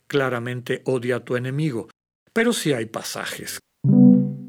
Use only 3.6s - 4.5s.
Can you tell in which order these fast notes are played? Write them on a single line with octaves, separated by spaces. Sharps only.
C#3 G3 B3